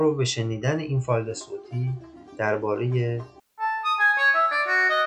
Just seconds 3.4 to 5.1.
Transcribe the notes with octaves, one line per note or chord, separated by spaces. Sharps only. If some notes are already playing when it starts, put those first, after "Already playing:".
A5
D#6
G#5
C#5
E5
D5
F#4
D#5